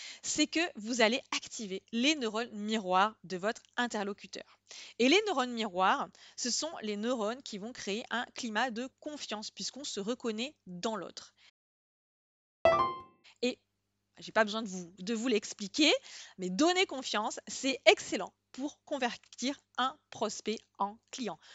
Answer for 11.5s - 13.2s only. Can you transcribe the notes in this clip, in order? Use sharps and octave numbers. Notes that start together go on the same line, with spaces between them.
E5
D6
C6